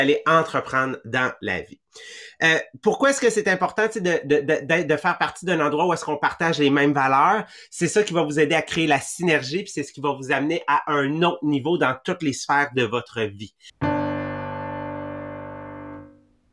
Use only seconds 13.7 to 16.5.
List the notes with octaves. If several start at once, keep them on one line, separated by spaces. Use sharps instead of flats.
G1 D4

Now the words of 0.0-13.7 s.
allez entreprendre dans la vie. Euh, pourquoi est-ce que c'est important de, de, de, de, faire partie d'un endroit où est-ce qu'on partage les mêmes valeurs? C'est ça qui va vous aider à créer la synergie, puis c'est ce qui va vous amener à un autre niveau dans toutes les sphères de votre vie.